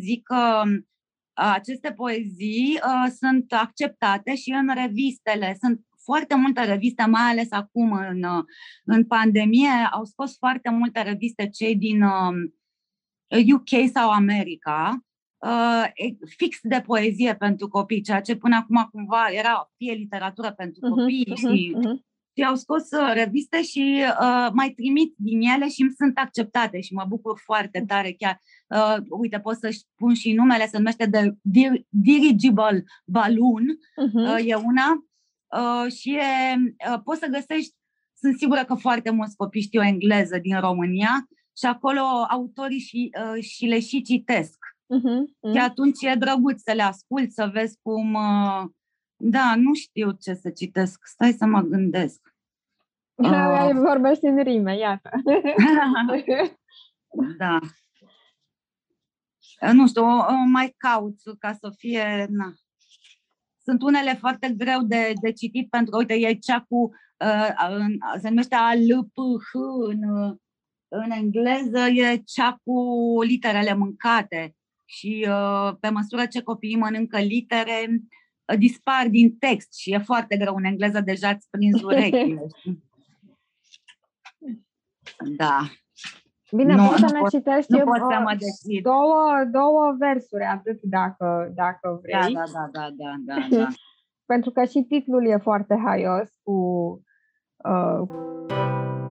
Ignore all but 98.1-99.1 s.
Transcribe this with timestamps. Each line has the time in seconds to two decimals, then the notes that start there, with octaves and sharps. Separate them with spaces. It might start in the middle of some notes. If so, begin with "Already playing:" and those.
Already playing: E3 C4
98.49 C3 G3 B3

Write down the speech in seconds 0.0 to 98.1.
zic că uh, aceste poezii uh, sunt acceptate și în revistele. Sunt foarte multe reviste, mai ales acum în, uh, în pandemie, au scos foarte multe reviste cei din uh, UK sau America uh, fix de poezie pentru copii, ceea ce până acum cumva era fie literatură pentru mhm, copii uh-huh, și, uh-huh. și au scos uh, reviste și uh, mai trimit din ele și îmi sunt acceptate și mă bucur foarte tare chiar. Uh, uite, pot să pun și numele, se numește de Dir- Dirigible Balloon, uh-huh. uh, e una uh, și e, uh, poți să găsești, sunt sigură că foarte mulți copii știu engleză din România și acolo autorii și, uh, și le și citesc. Uh-huh, uh-huh. Și atunci e drăguț să le ascult, să vezi cum... Uh, da, nu știu ce să citesc. Stai să mă gândesc. Uh. Vorbești în rime, iată. da. Nu știu, o, o mai caut ca să fie... Na. Sunt unele foarte greu de, de citit pentru că, uite, e cea cu... Uh, se numește ALPH în, în engleză, e cea cu literele mâncate și uh, pe măsură ce copiii mănâncă litere, uh, dispar din text și e foarte greu în engleză, deja îți prins urechile. da. Bine, nu, să ne pot, citești nu pot să mă două, două versuri, atât dacă, dacă vrei. Da, da, da, da, da, da. Pentru că și titlul e foarte haios, cu, uh,